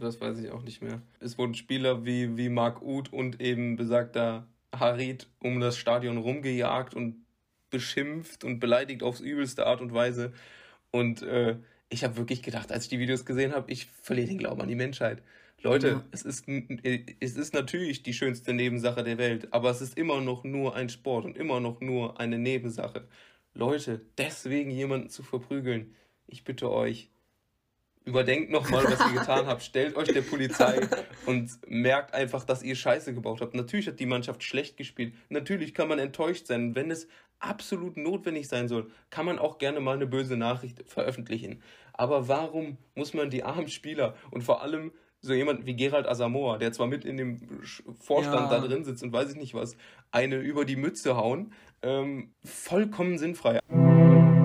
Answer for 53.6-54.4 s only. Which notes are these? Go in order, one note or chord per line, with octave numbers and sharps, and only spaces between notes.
C3 E3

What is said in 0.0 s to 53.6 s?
Das weiß ich auch nicht mehr. Es wurden Spieler wie, wie Marc Uth und eben besagter Harid um das Stadion rumgejagt und beschimpft und beleidigt aufs übelste Art und Weise. Und äh, ich habe wirklich gedacht, als ich die Videos gesehen habe, ich verliere den Glauben an die Menschheit. Leute, ja. es, ist, es ist natürlich die schönste Nebensache der Welt, aber es ist immer noch nur ein Sport und immer noch nur eine Nebensache. Leute, deswegen jemanden zu verprügeln, ich bitte euch, überdenkt nochmal, was ihr getan habt. Stellt euch der Polizei und merkt einfach, dass ihr Scheiße gebaut habt. Natürlich hat die Mannschaft schlecht gespielt. Natürlich kann man enttäuscht sein. Wenn es absolut notwendig sein soll, kann man auch gerne mal eine böse Nachricht veröffentlichen. Aber warum muss man die armen Spieler und vor allem so jemand wie Gerald Asamoah, der zwar mit in dem Vorstand ja. da drin sitzt und weiß ich nicht was, eine über die Mütze hauen, ähm, vollkommen sinnfrei.